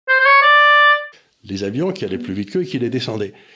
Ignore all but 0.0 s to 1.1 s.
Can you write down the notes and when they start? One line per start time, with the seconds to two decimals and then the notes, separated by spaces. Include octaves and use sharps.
0.09 C5
0.20 C5
0.25 C#5
0.42 D5